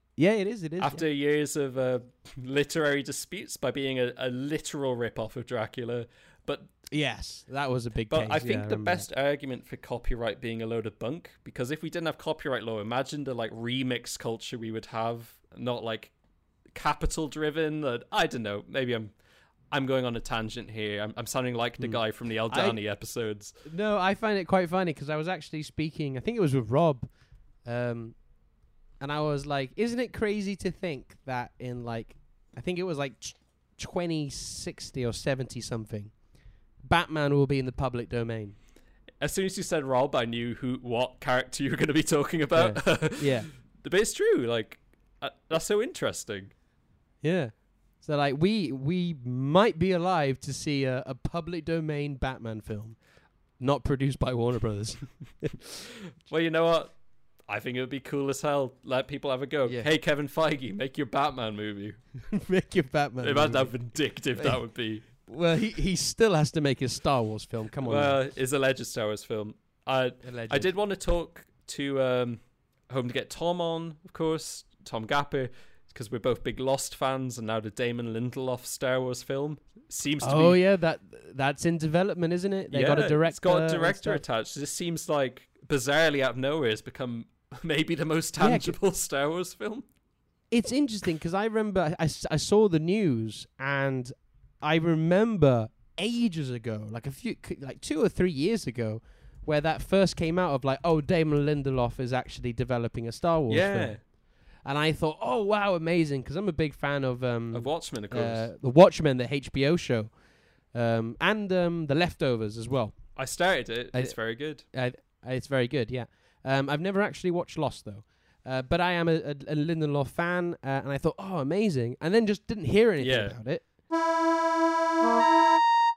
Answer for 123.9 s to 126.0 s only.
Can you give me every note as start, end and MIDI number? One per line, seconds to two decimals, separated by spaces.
123.91 125.56 64
125.02 125.18 58
125.19 125.89 82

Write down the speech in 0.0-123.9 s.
Yeah, it is. It is. after years of uh, literary disputes by being a, a literal rip off of Dracula, but yes, that was a big. But case. I think yeah, the remember best argument for copyright being a load of bunk, because if we didn't have copyright law, imagine the like remix culture we would have, not like capital driven. Uh, I don't know. Maybe I'm I'm going on a tangent here. I'm, I'm sounding like the Hmm. guy from the Aldhani episodes. No, I find it quite funny because I was actually speaking. I think it was with Rob, um, and I was like, "Isn't it crazy to think that in like, I think it was like twenty sixty or seventy something, Batman will be in the public domain." As soon as you said Rob, I knew who what character you were going to be talking about. Yeah. but it's true. Like uh, that's so interesting. Yeah. So like we we might be alive to see a, a public domain Batman film, not produced by Warner Brothers. Well, you know what? I think it would be cool as hell. Let people have a go. Yeah. Hey, Kevin Feige, make your Batman movie. make your Batman. Imagine how vindictive that would be. Well, he he still has to make his Star Wars film. Come on. Well, it's a alleged Star Wars film. I. I did want to talk to um, Home to get Tom on, of course, Tom Gapper, because we're both big Lost fans, and now the Damon Lindelof Star Wars film seems to be Oh be. yeah, that that's in development, isn't it? They yeah, got a director. It's got a director attached. This seems like bizarrely out of nowhere has become maybe the most Yeah, tangible Star Wars film. It's interesting because I remember I saw the news and I remember ages ago, like a few, like two or three years ago, where that first came out of like, oh, Damon Lindelof is actually developing a Star Wars yeah, film, and I thought, oh wow, amazing, because I'm a big fan of um of Watchmen, of course. uh, the Watchmen, the HBO show, um and um the Leftovers as well. I started it. I- It's very good. Uh, it's very good, yeah. Um, I've never actually watched Lost though, uh, but I am a, a, a Lindelof fan, uh, and I thought, oh, amazing, and then just didn't hear anything Yeah. about it,